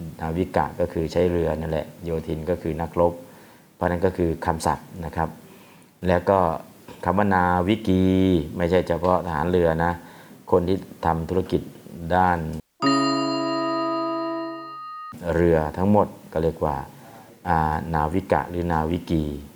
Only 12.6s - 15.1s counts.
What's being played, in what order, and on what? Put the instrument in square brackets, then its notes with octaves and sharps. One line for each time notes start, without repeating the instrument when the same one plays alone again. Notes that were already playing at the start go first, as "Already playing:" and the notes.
[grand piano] C#3 [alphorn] E4 [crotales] D#6 A#6